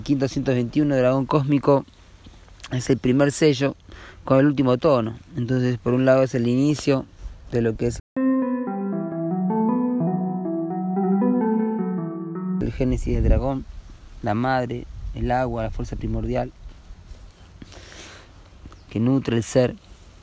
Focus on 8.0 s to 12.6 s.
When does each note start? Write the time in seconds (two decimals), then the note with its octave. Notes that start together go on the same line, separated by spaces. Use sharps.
8.17 C4
8.42 B3
8.67 G3
8.93 E3
9.12 E3
9.31 F#3
9.50 A3
9.69 B3
10.00 E3
10.07 F#3
10.45 E3
10.70 F#3
10.96 G3
11.03 F#3
11.12 G3
11.21 B3
11.41 A3
11.59 A3
11.79 F#3
11.98 E3
12.35 F#3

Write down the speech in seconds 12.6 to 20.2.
el génesis del dragón, la madre, el agua, la fuerza primordial que nutre el ser.